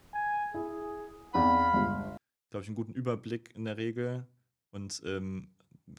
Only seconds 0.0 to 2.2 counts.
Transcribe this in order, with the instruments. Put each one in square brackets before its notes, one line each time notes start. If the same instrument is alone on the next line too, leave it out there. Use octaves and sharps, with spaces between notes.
[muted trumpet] G#5
[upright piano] E4 [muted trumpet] G#4
[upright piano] E2 C4 D#4 [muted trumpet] F5 [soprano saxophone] B5
[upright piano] G1 C#2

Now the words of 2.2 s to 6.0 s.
glaube ich, einen guten Überblick in der Regel und ähm,